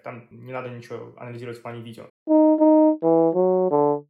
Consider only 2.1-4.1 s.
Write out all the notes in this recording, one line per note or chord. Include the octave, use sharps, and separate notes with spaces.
D#4
D#4
E3
F#3
D3